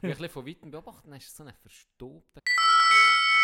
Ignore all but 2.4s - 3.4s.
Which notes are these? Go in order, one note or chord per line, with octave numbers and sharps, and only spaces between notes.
B6
E6
F6
E6
C#7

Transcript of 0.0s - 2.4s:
ein bisschen von weitem beobachtet, dann ist so ein verstaubter